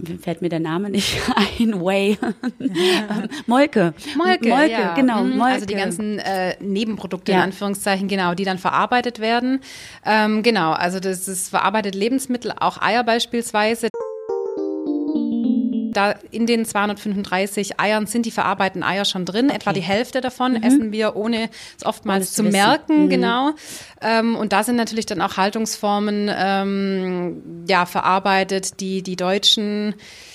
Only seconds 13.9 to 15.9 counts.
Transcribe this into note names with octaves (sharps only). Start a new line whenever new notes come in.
A#4
A4 C5
G4 A#4
A4
D#4 G4
D4 F4
D#4
A#3 D4
A#3
A3 C4
A3